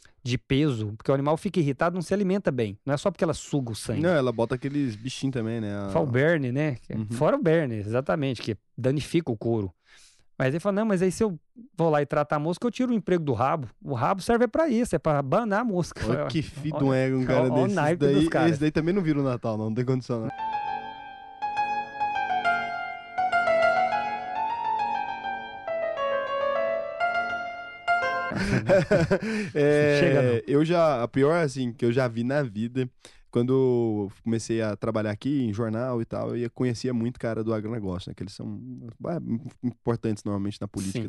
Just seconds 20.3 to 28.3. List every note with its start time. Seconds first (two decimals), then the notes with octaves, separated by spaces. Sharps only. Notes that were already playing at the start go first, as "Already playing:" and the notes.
Already playing: G5
20.38 A5
20.53 G#5
20.67 G5
21.42 G#5
21.57 G#5
22.00 G#5
22.15 G5
22.30 F#5
22.45 F5
23.18 F#5
23.32 F5
23.47 E5
23.62 F5
23.76 F#5
23.92 G#5
24.35 A5
24.50 A#5
24.64 A5
24.79 G#5
24.95 G5
25.08 G5
25.24 G5
25.67 E5
25.82 D#5
25.97 C#5
26.11 C5
26.27 C#5
26.41 D5
26.55 E5
27.00 F5
27.14 F5
27.30 F5
27.88 F5
28.02 C5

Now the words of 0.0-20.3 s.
de peso, porque o animal fica irritado, não se alimenta bem. Não é só porque ela suga o sangue. Não, ela bota aqueles bichinhos também, né? A- Fala o berne, né? É- Uhum. Fora o berne, exatamente, que danifica o couro. Mas ele fala, não, mas aí se eu vou lá e tratar a mosca, eu tiro o emprego do rabo. O rabo serve pra isso, é pra banar a mosca. Olha que de Olha- um ego, um cara olha desse. daí, esse daí também não vira o Natal, não, não tem condição, não.